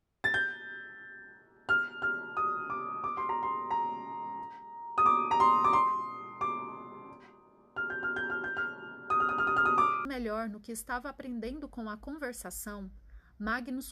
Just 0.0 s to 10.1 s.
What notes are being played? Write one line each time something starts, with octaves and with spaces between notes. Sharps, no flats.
A6
G6
F6
F6
D#6
D6
D6
C6
A#5
C6
A#5
D#6
D6
A#5
C6
D6
C6
D6
F6
G6
F6
G6
F6
G6
F6
D#6
F6
D#6
F6
D#6
F6
D#6
D6